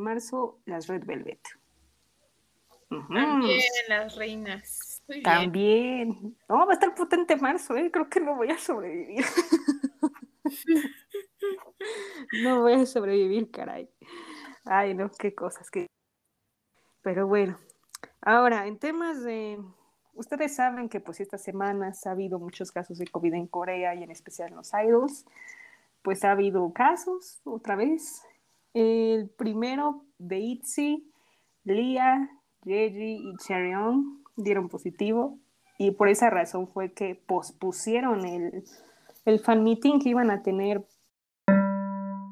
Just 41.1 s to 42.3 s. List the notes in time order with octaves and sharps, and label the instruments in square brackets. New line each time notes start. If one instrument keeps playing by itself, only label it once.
[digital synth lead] G3